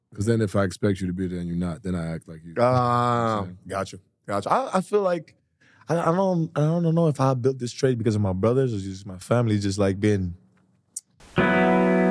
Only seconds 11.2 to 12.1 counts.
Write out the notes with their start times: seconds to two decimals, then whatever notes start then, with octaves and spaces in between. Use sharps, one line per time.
11.38 F#3 B3 E4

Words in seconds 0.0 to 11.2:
Because then if I expect you to be there and you're not, then I act like you. Ah, saying? gotcha, gotcha. I, I feel like I, I don't I don't know if I built this trade because of my brothers or just my family, just like being